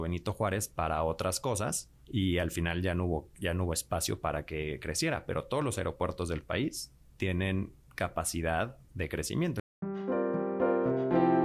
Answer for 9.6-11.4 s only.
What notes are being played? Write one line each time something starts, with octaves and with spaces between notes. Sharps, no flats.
G3
C4 F4 A#4 D5
G3
C4 F4 A#4 D5
C3
F3 C4 E4 G4